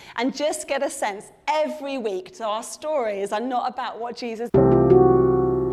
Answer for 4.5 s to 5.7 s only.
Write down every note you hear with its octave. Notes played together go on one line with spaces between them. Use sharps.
C2 C3 E3 A3 C4 G4
F4
F#4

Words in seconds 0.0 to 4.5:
And just get a sense every week to our stories are not about what Jesus